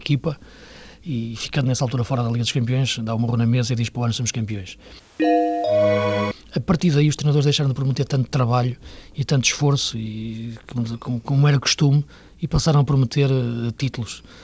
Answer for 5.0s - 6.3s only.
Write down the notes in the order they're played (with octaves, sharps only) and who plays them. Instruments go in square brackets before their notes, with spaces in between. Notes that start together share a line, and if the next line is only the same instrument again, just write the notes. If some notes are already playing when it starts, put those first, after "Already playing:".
[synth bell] D#4 B4 F5
[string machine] G#2 B4 C#6 [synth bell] D#5